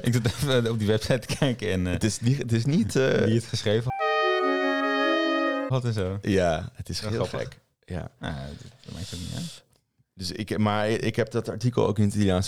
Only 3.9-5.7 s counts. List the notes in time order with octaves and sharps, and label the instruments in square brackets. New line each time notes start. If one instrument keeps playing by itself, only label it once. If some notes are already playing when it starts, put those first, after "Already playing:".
Already playing: [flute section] G5
[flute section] A4 [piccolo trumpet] D#5
[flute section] F#4
[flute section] C#4 [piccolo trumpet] D#5
[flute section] C#4
[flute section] G#4 [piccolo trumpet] D#5
[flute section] E4
C#4
C5